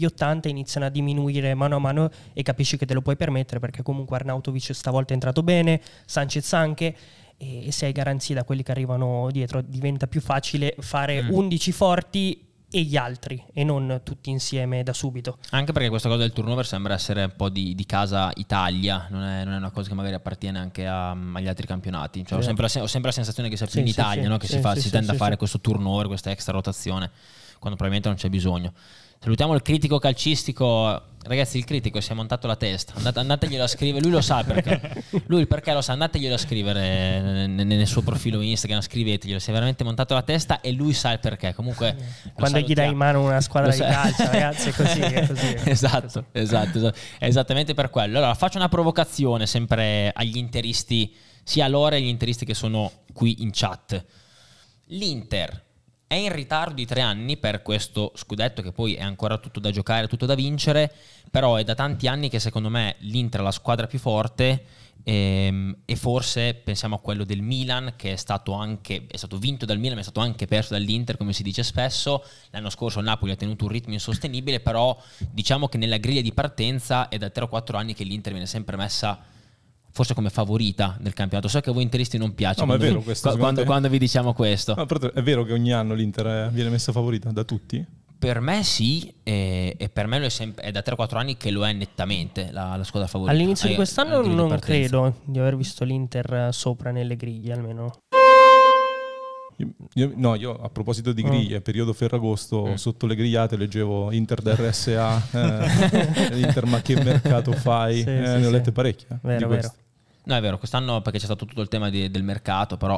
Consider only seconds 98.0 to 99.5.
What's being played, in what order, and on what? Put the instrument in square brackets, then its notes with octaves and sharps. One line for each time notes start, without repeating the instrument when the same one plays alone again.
[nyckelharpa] C5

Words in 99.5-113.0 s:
Io, io, no, io a proposito di griglie, oh. periodo Ferragosto, mm. sotto le grigliate leggevo Inter da RSA, eh, Inter ma che mercato fai? Sì, eh, sì, ne ho lette parecchie. Vero, vero. No, è vero, quest'anno perché c'è stato tutto il tema di, del mercato, però...